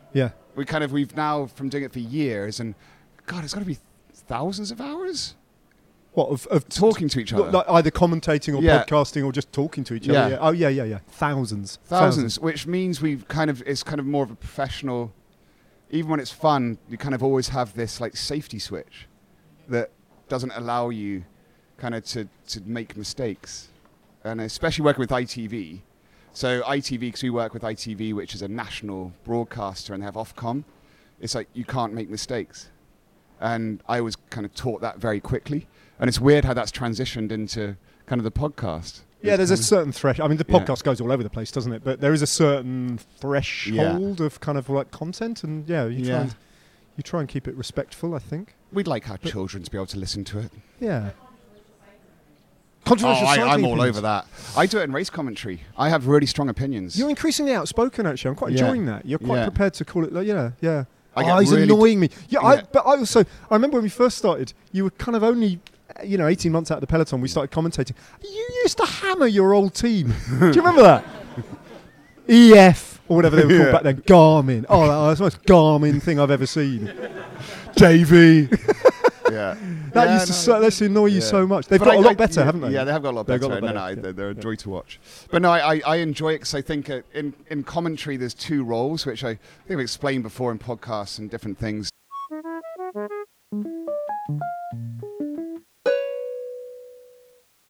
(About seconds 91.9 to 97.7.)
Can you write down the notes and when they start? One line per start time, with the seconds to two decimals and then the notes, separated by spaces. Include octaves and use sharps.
92.11 C#6
92.30 D#4
92.43 E4
92.62 E5
92.77 F#4
92.94 G#3
93.09 G#4
93.52 G#3
93.65 E4
93.88 D5
94.09 G#5
94.29 D3
94.41 F5
94.72 A#2
95.03 G#4
95.20 D4
95.38 E4
95.86 B4 C#5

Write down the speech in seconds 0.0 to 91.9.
yeah. We kind of we've now from doing it for years, and God, it's got to be thousands of hours What of, of talking to each other. like either commentating or Yeah. podcasting or just talking to each Yeah. other. Yeah. Oh yeah, yeah, yeah. Thousands, thousands, which means we've kind of it's kind of more of a professional. Even when it's fun, you kind of always have this like safety switch that doesn't allow you kind of to to make mistakes, and especially working with ITV. So ITV, because we work with ITV, which is a national broadcaster, and they have Ofcom. It's like you can't make mistakes, and I was kind of taught that very quickly. And it's weird how that's transitioned into kind of the podcast. Yeah, there's a certain threshold. I mean, the Yeah. podcast goes all over the place, doesn't it? But there is a certain threshold of kind of like content, and yeah, you try Yeah. and you try and keep it respectful. I think. We'd like our children to be able to listen to it. Yeah. Oh, Controversial. I, I'm all opinions. over that. I do it in race commentary. I have really strong opinions. You're increasingly outspoken, actually. I'm quite Yeah. enjoying that. You're quite Yeah. prepared to call it. Like, yeah, yeah. I oh, he's really- annoying me. Yeah, I, Yeah. but I also I remember when we first started, you were kind of only. Uh, You know, 18 months out of the peloton, we started commentating. You used to hammer your old team. Do you remember that? EF or whatever they were called Yeah. back then. Garmin. Oh, that- that's the most Garmin thing I've ever seen. Davey. yeah. That Yeah, used to no, so, that used to annoy you so much. They've But got a I- lot I- better, yeah, haven't they? Yeah, they have got a lot better. got a lot no, better, no, yeah. they're, they're a Yeah. joy to watch. But no, I, I, I enjoy it because I think uh, in, in commentary there's two roles, which I think I've explained before in podcasts and different things.